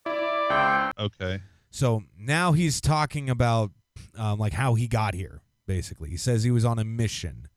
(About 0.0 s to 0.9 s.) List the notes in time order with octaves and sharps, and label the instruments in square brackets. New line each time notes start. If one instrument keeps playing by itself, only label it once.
[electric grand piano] E4 [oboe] D5
[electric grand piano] C#2 [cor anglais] C4 [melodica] G5